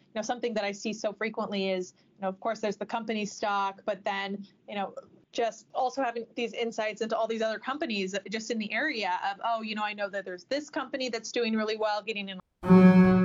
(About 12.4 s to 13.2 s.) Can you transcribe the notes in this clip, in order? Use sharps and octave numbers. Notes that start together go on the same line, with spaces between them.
F#3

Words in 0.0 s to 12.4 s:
know something that I see so frequently is you know of course there's the company stock, but then you know just also having these insights into all these other companies just in the area of oh you know I know that there's this company that's doing really well, getting in